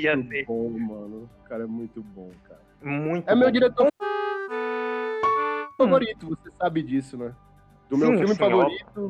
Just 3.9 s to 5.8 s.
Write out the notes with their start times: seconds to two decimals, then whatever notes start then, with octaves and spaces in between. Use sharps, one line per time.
4.01 G4 G#4
4.50 B3 A4
5.23 C#6
5.37 D4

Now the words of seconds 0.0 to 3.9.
ia ser. bom, mano. O cara é muito bom, cara. Muito É meu bom. diretor Hum,